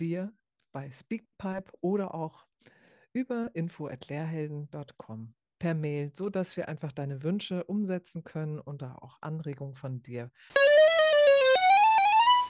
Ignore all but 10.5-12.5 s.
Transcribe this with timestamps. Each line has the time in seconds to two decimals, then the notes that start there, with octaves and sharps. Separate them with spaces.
10.56 C#5
10.67 D5
10.77 D#5
10.88 E5
10.99 D#5
11.13 D5
11.27 C#5
11.41 C5
11.55 F#5
11.70 G5
11.77 G#5
11.84 A5
11.98 G5
12.05 G#5
12.12 A5
12.20 A#5
12.27 B5